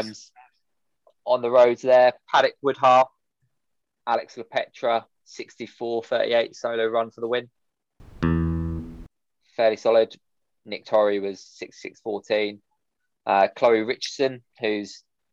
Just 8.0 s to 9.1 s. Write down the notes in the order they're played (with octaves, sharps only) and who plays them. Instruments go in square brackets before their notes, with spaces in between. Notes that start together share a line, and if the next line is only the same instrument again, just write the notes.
[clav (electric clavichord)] E2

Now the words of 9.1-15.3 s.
Fairly solid. Nick Torry was 66-14. Uh, Chloe Richardson, who's